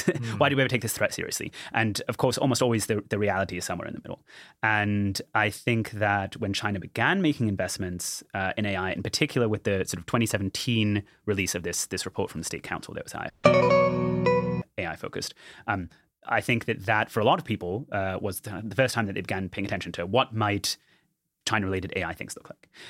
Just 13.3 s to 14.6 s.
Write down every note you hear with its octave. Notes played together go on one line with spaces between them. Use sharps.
E2 B2 F#3 D5
C#5
B4
C#5
B4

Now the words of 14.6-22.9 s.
AI focused, um, I think that that for a lot of people uh, was the, the first time that they began paying attention to what might China related AI things look like.